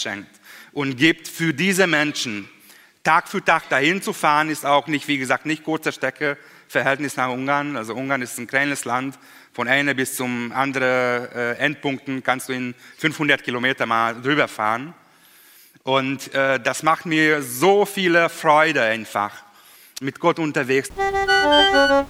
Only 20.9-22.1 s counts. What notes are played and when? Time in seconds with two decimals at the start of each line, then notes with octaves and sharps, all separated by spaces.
20.98 G4
21.13 G4
21.27 G4 F#6
21.42 D4
21.51 G6
21.58 G4
21.73 C#4 F#6
21.88 C#4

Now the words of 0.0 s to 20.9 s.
schenkt und gibt für diese Menschen Tag für Tag dahin zu fahren, ist auch nicht, wie gesagt, nicht kurze Strecke, Verhältnis nach Ungarn. Also Ungarn ist ein kleines Land. Von einer bis zum anderen äh, Endpunkten kannst du in 500 Kilometer mal drüber fahren. Und äh, das macht mir so viele Freude einfach, mit Gott unterwegs